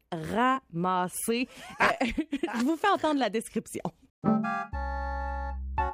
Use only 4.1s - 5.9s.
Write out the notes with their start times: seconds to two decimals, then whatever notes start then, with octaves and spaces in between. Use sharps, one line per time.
4.24 D#3 G3 A3 C4
4.44 G4 F5 G#5
4.73 C2 C#4 A5
5.78 C2 C#4 F#4 A5